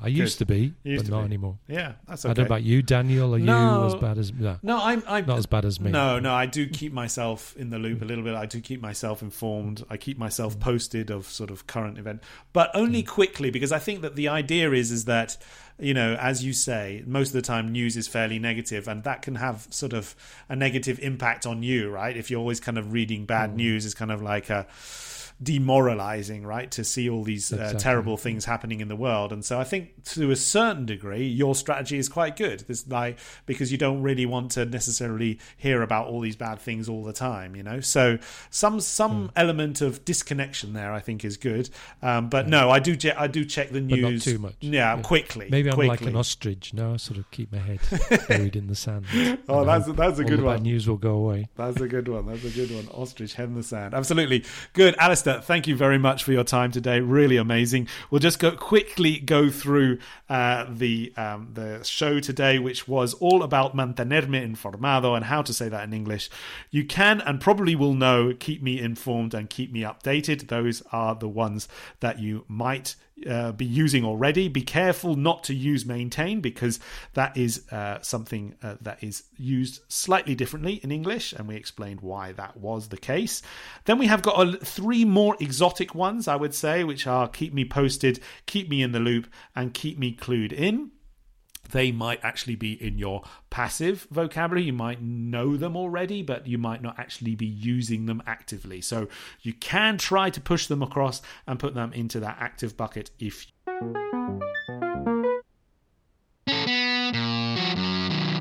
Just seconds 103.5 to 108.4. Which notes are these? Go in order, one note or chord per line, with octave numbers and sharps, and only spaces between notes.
F#4
A#2
G#4
B3
G2
D5
A6
B2
F4
C#2
A#3
B4
C#4 A4
B3
A#2
F3 F#4
F#2 F#3
D#3 F#3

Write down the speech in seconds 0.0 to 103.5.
I used to be, used but to not be. anymore. yeah. That's I don't know about you, Daniel. Are No. you as bad as no? no, I'm. I'm Not as bad as me. No, no, I do keep myself in the loop a little bit. I do keep myself informed. I keep myself mm. posted of sort of current event, but only mm. quickly because I think that the idea is is that you know, as you say, most of the time news is fairly negative, and that can have sort of a negative impact on you, right? If you're always kind of reading bad mm. news, is kind of like a demoralizing, right? To see all these uh, Exactly. terrible things happening in the world, and so I think to a certain degree, your strategy is quite good. This like because you don't really want to necessarily hear about all these bad things all the time, you know. So some some element of disconnection there, I think, is good. Um, but no, I do I do check the news too much. Yeah, Yeah. quickly. Maybe I'm like an ostrich. No, I sort of keep my head buried in the sand. Oh, that's that's a good one. News will go away. That's a good one. That's a good one. Ostrich head in the sand. Absolutely. Good. Alastair, thank you very much for your time today. Really amazing. We'll just go quickly go through uh, the um, the show today, which was all about mantenerme informado and how to say that in English. You can and probably will know keep me informed and keep me updated. Those are the ones that you might uh, be using already. Be careful not to use maintain because that is uh, something uh, that is used slightly differently in English, and we explained why that was the case. Then we have got three more exotic ones, I would say, which are keep me posted, keep me in the loop, and keep me clued in they might actually be in your passive vocabulary. You might know them already, but you might not actually be using them actively. So you can try to push them across and put them into that active bucket if